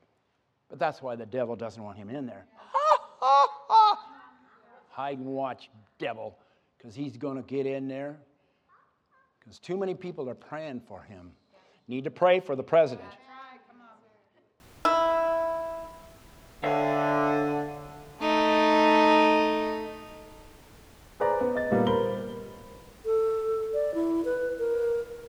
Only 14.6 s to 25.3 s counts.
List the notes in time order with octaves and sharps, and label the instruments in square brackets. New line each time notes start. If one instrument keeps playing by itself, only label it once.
[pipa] E4
[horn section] D3 [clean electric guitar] C#5 E5 F5
[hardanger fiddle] A3 D#4
[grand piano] G#4 B4 C5 D5 A#5
B3
D#5 A6
A#2 G3 A#3 B3
A#4 C5 B5 G7
[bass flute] A4
D5
E4
B4
A#4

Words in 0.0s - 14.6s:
But that's why the devil doesn't want him in there. Ha, ha, ha. Hide and watch, devil, because he's going to get in there. Because too many people are praying for him. Need to pray for the president.